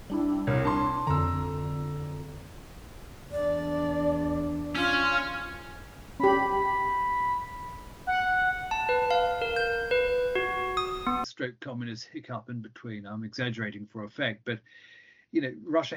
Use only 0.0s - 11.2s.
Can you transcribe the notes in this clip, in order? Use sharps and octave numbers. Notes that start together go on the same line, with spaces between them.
G3 D4 E4
C2 A#4 C#5
D4 A5 C6
F2 D3 A#5 E6
E2 D4 D5
C#4 F4
C#4 G4 B5
F#5
A5
B4
F5
A#4
G6
B4
F#4
D#6
B3